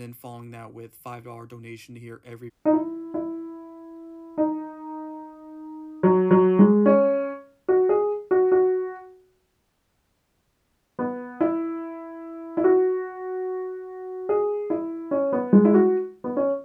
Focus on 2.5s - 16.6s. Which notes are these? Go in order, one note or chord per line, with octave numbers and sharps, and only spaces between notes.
D#4
E4
E4
D#4
F#3
F#3
G#3
C#4
F#4
G#4
F#4
F#4
B3
E4
E4
F#4
G#4
E4
C#4
B3
G#3
E4
F#4
B3
C#4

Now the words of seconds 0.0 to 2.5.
then following that with five dollar donation to hear every